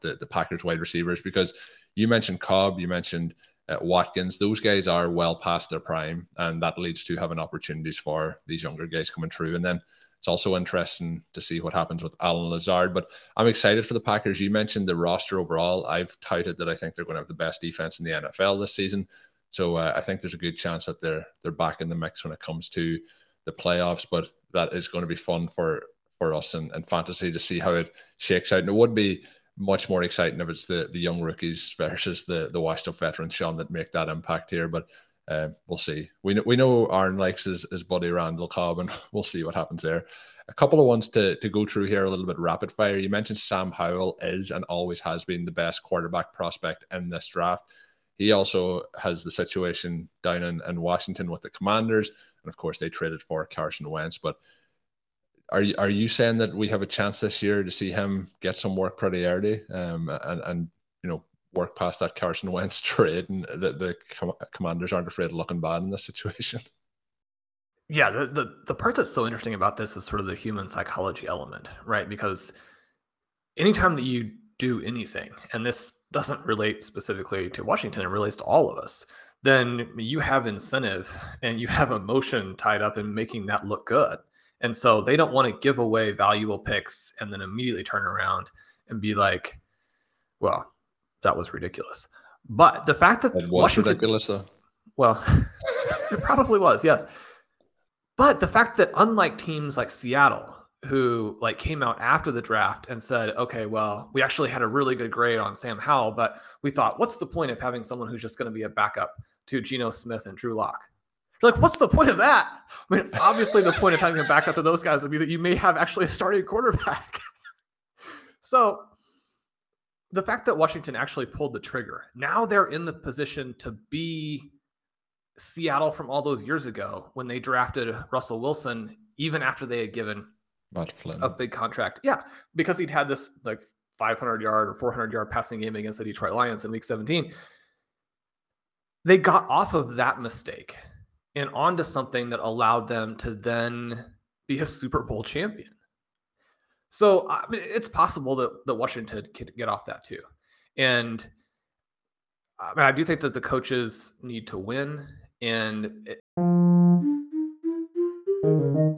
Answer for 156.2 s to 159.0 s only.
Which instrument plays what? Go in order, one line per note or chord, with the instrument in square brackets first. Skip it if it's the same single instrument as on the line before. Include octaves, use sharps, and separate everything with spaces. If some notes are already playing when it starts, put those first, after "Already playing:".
[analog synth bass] F3
[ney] D4
D#4
E4
F4
G4
[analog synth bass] D#3 [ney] G#4
[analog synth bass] C#3 [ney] A#4
[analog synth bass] D#3 [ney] D#5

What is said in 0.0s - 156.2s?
the, the Packers wide receivers because you mentioned Cobb, you mentioned uh, Watkins. Those guys are well past their prime, and that leads to having opportunities for these younger guys coming through. And then it's also interesting to see what happens with Allen Lazard. But I'm excited for the Packers. You mentioned the roster overall. I've touted that I think they're going to have the best defense in the NFL this season. So uh, I think there's a good chance that they're they're back in the mix when it comes to the playoffs. But that is going to be fun for for us and, and fantasy to see how it shakes out. And it would be much more exciting if it's the the young rookies versus the the washed up veterans, Sean, that make that impact here. But uh, we'll see. We know we know Aaron likes his, his buddy Randall Cobb, and we'll see what happens there. A couple of ones to to go through here a little bit rapid fire. You mentioned Sam Howell is and always has been the best quarterback prospect in this draft. He also has the situation down in, in Washington with the Commanders, and of course they traded for Carson Wentz, but are you are you saying that we have a chance this year to see him get some work pretty early, um, and and you know work past that Carson Wentz trade, and the, the com- commanders aren't afraid of looking bad in this situation? Yeah, the, the the part that's so interesting about this is sort of the human psychology element, right? Because anytime that you do anything, and this doesn't relate specifically to Washington, it relates to all of us, then you have incentive and you have emotion tied up in making that look good. And so they don't want to give away valuable picks and then immediately turn around and be like, well, that was ridiculous. But the fact that it was Washington, ridiculous, though. Well, it probably was, yes. But the fact that unlike teams like Seattle, who like came out after the draft and said, okay, well, we actually had a really good grade on Sam Howell, but we thought, what's the point of having someone who's just going to be a backup to Geno Smith and Drew Lock? You're like, what's the point of that? I mean, obviously, the point of having a backup to those guys would be that you may have actually a starting quarterback. so, the fact that Washington actually pulled the trigger, now they're in the position to be Seattle from all those years ago when they drafted Russell Wilson, even after they had given a big contract. Yeah, because he'd had this like 500 yard or 400 yard passing game against the Detroit Lions in week 17. They got off of that mistake and onto something that allowed them to then be a Super Bowl champion. So I mean, it's possible that, that Washington could get off that too. And I, mean, I do think that the coaches need to win, and